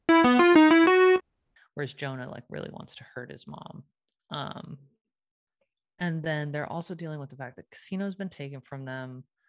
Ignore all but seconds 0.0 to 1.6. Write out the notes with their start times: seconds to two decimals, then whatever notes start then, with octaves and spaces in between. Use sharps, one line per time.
0.09 E4
0.24 B3
0.39 F4
0.56 D#4
0.71 E4
0.87 F#4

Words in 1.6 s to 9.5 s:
whereas jonah like really wants to hurt his mom. Um and then they're also dealing with the fact that casino's been taken from them.